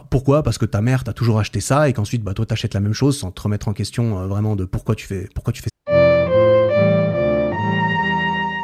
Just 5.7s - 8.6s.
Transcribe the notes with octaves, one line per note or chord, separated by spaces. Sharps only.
F2 C3 E3 D5
A2 F3 C5
A2 E3 G3 D5
D2 C3 F3 D5
A2 E3 G3 A#5
E2 E3 G3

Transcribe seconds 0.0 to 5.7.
Pourquoi? Parce que ta mère t'a toujours acheté ça et qu'ensuite bah toi t'achètes la même chose sans te remettre en question euh, vraiment de pourquoi tu fais pourquoi tu fais